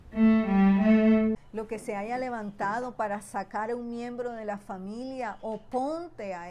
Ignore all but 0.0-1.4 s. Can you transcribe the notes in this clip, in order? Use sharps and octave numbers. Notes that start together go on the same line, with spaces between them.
A3
G3
A3